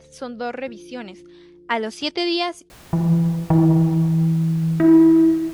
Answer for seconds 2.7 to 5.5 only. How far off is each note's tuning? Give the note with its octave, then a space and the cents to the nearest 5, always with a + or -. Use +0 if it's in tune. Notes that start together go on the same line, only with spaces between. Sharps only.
E3 +25
E3 -20
E4 -20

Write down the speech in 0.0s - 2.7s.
son dos revisiones, a los 7 días